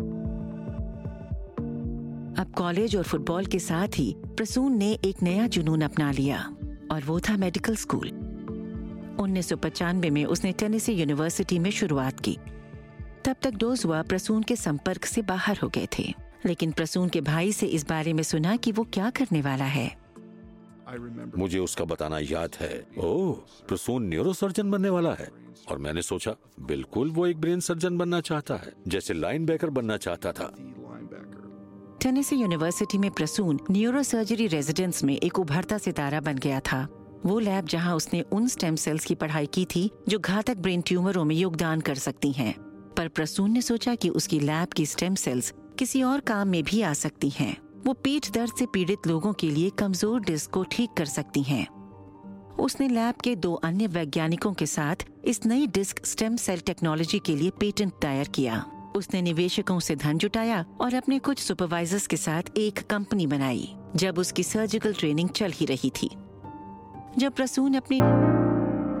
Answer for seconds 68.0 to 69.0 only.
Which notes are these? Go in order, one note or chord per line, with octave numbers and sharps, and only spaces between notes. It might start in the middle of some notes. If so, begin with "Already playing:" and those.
Already playing: A#1 A#2 F3 G#3 C4 D4
D4
D#4